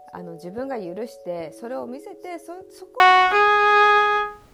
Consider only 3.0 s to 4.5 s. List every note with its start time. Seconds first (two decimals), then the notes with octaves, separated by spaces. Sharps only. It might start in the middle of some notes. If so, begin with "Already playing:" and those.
Already playing: F#4
3.33 G#4